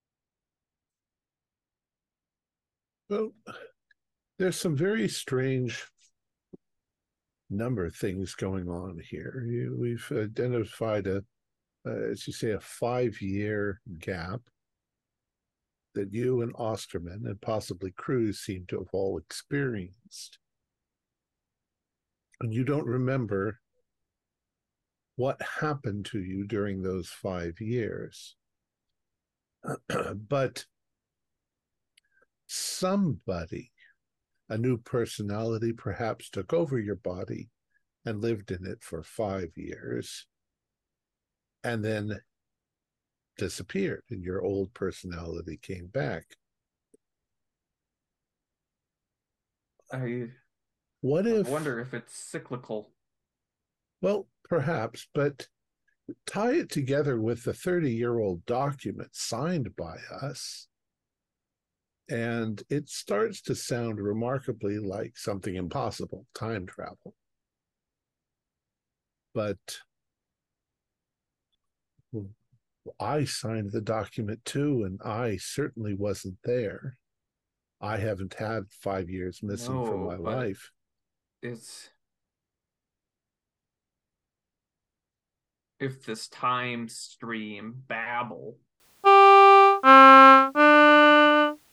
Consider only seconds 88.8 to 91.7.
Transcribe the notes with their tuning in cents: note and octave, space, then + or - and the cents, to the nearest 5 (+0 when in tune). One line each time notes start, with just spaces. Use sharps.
G4 +10
C4 +40
D4 +25